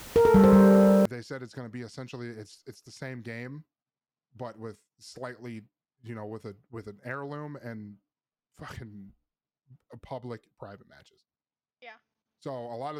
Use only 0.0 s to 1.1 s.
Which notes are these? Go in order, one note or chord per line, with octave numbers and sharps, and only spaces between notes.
A#4
A4
G3
C5
G3